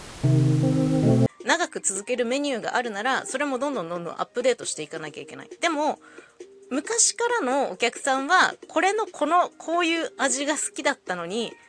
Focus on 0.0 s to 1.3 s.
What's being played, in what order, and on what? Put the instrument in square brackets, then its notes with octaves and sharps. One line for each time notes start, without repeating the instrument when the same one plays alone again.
[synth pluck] C3 [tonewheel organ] D#3
[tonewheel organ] C4
[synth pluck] B2 [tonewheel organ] A3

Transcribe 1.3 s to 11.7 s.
長く続けるメニューがあるならそれもどんどんどんどんアップデートしていかなきゃいけない。でも昔からのお客さんはこれのこのこういう味が好きだったのに